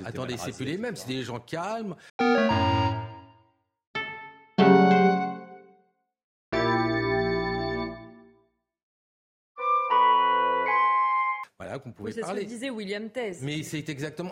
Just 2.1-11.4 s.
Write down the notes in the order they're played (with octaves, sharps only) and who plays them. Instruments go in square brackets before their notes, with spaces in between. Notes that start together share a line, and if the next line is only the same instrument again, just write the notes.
[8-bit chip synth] B3 A#4 G5
A3 C#5
F#2 A2 A#5
[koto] A4
[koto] C#3 A3 [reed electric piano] F#3 G4 [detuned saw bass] G3 [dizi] F#5
[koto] C5
[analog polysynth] A#1 A#2 E4 G4 A6 C#7
[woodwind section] B4 C5 D6
[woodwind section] F2 B4 [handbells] A#5 B5 C#6
[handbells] G#5 B6 C#7 [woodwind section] C6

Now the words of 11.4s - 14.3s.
voilà, qu'on pouvait Oui, c'est ce que parler. disait William Tez. Mais c'est exactement.